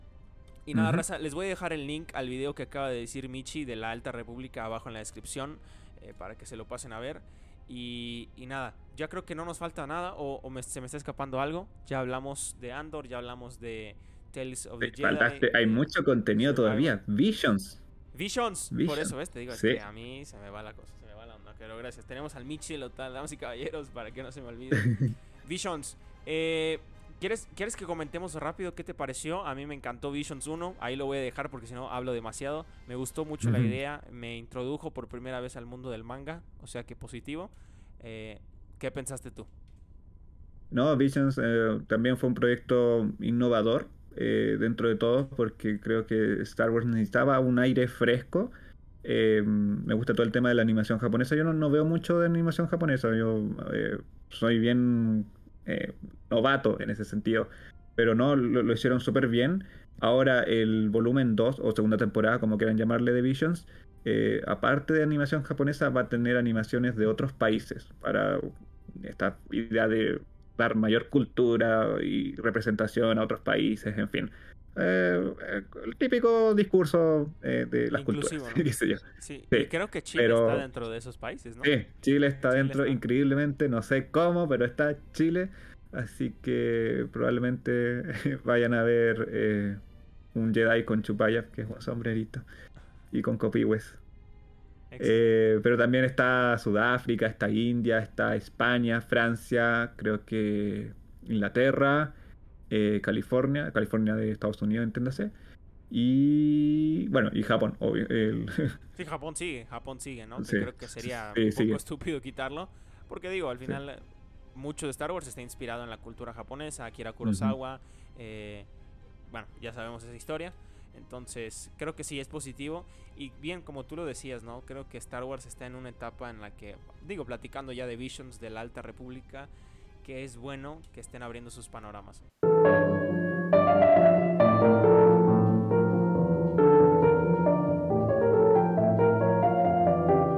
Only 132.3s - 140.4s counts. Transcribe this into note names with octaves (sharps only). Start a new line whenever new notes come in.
E3 A4
G2 C#5
G2
F3
F3
G2 D5
F5
G2
E5
F3 E5
F3
A2 D5
A2 A#4
F3 A4
F3
A2
A2
F3 A#4
F3
E2
F3
D3 A4
E2
E2 A#4
F3
D3 D5
E2
A2 G4
A2 C#5
A#4
F3 A4
F3 G5
A2 E5
A2 A#4
F3 C#5
F3 F5
F2 F5
E3 D5
C#3 G4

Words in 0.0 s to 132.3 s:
Y nada, raza, les voy a dejar el link al video que acaba de decir Michi de la Alta República abajo en la descripción eh, para que se lo pasen a ver. Y, nada, ya creo que no nos falta nada o, se me está escapando algo. Ya hablamos de Andor, ya hablamos de Tales of the Jedi. hay mucho contenido todavía. Visions. Visions. Por eso, ¿ves? Te digo, que a mí se me va la cosa, se me va la onda. Pero gracias. Tenemos al Michi, lo tal, damas y caballeros, para que no se me olvide. Visions. Eh, ¿Quieres, ¿Quieres que comentemos rápido qué te pareció? A mí me encantó Visions 1, ahí lo voy a dejar porque si no hablo demasiado. Me gustó mucho la idea, me introdujo por primera vez al mundo del manga, o sea que positivo. Eh, ¿Qué pensaste tú? No, Visions eh, también fue un proyecto innovador eh, dentro de todo porque creo que Star Wars necesitaba un aire fresco. me gusta todo el tema de la animación japonesa. Yo no, veo mucho de animación japonesa. Yo soy bien eh, novato en ese sentido. Pero no, lo, hicieron súper bien. Ahora el volumen 2 o segunda temporada, como quieran llamarle, de Visions, eh, aparte de animación japonesa, va a tener animaciones de otros países para esta idea de dar mayor cultura y representación a otros países, en fin. Eh, el típico discurso de las culturas, Sí. creo que Chile está dentro de esos países, ¿no? Sí, Chile está dentro increíblemente, no sé cómo, pero está Chile. Así que probablemente vayan a ver eh, un Jedi con Chupayaf, que es un sombrerito, y con Copihues. Eh, pero también está Sudáfrica, está India, está España, Francia, creo que Inglaterra, eh, California, California de Estados Unidos, entiéndase. Y bueno, y Japón, obvio. Sí, Japón sigue, Japón sigue, ¿no? creo que sería un poco estúpido quitarlo. Porque digo, al final mucho de Star Wars está inspirado en la cultura japonesa, Akira Kurosawa. Eh, bueno, ya sabemos esa historia. Entonces, creo que sí es positivo. Y bien, como tú lo decías, ¿no? Creo que Star Wars está en una etapa en la que, digo, platicando ya de Visions de la Alta República, que es bueno que estén abriendo sus panoramas.